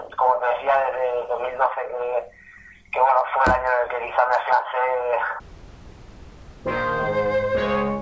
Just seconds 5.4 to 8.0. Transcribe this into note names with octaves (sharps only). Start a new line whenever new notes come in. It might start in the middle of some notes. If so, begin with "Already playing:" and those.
A#1 D#3 C5
G#2
C#2 G#3 C#5